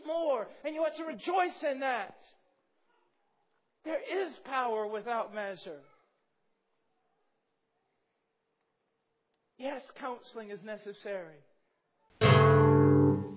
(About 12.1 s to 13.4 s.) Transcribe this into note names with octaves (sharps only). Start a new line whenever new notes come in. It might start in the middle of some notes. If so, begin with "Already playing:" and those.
G2 C#3 A3